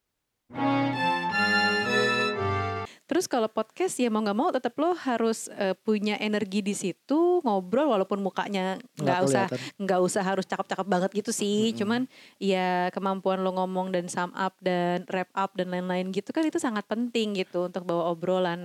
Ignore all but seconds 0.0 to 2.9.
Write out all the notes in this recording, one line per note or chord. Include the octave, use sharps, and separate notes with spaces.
B2 D#3 C#4
F3 C4 A5
G#2 G3 G#3 G#4 F6 A6
B2 G#3 B4 E6 A6
G2 G4 A4 F5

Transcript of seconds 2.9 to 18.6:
Terus kalau podcast ya mau nggak mau tetap lo harus eh, punya energi di situ ngobrol walaupun mukanya nggak usah nggak usah harus cakep-cakep banget gitu sih. Cuman ya kemampuan lo ngomong dan sum up dan wrap up dan lain-lain gitu kan itu sangat penting gitu untuk bawa obrolan.